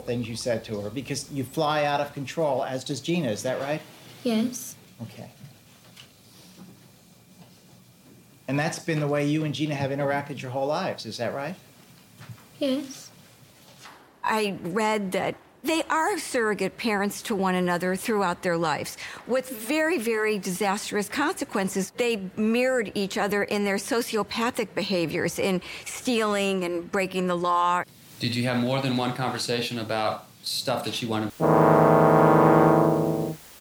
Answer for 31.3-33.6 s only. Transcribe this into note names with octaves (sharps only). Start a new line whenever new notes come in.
E2 A2 D#3